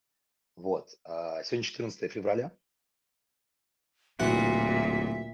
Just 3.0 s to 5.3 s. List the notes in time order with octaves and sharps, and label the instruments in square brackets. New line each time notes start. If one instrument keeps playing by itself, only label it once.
[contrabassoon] D1 [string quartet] A#2 [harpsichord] E3 F#4 F#5 [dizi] E5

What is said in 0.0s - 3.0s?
Вот. А, сегодня 14 февраля.